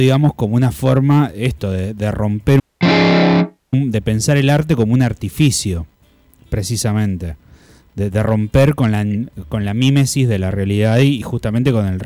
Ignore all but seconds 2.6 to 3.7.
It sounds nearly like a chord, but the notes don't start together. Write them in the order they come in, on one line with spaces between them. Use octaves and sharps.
F3 C#4 D#4 G#4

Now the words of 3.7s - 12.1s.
de pensar el arte como un artificio, precisamente. De, de romper con la, con la mímesis de la realidad y, justamente con el